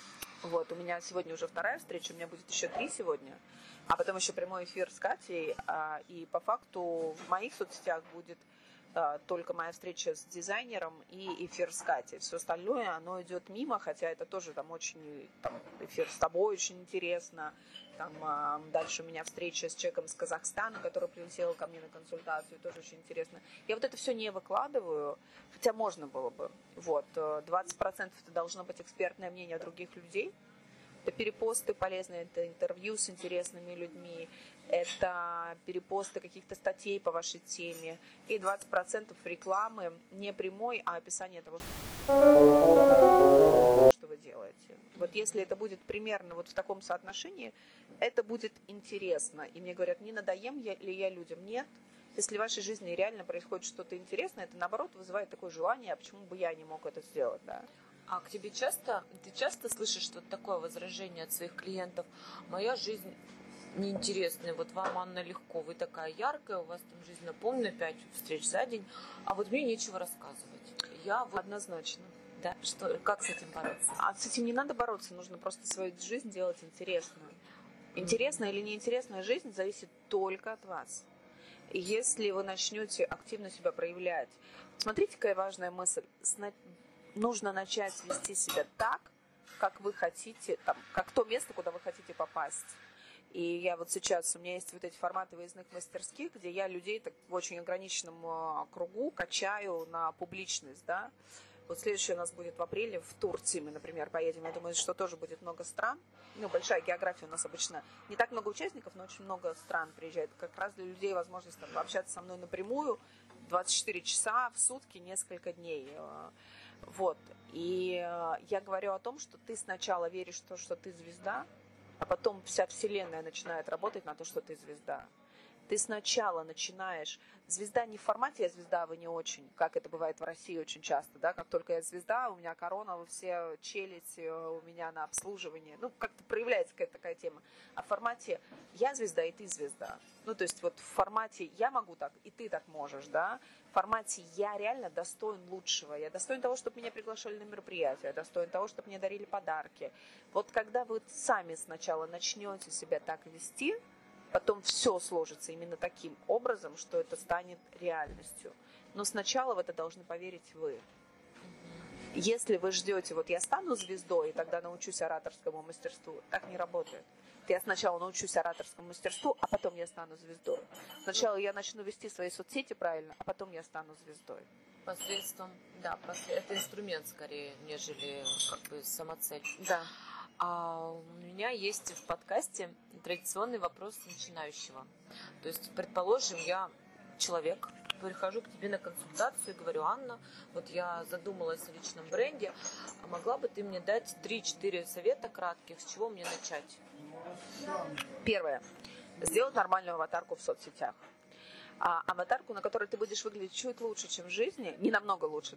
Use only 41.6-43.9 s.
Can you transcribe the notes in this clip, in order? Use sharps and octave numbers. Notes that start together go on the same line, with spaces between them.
C#4
D4
D3
D4
E3
C#4
C4
F#4
C#3
D#3
B2
C3